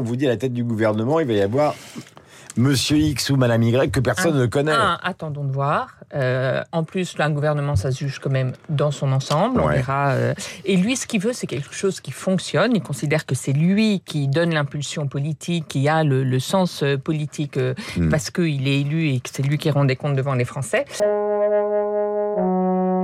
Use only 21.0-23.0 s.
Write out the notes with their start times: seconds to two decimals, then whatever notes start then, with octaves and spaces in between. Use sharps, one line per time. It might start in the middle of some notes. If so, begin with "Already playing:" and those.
Already playing: G#3
22.36 F#3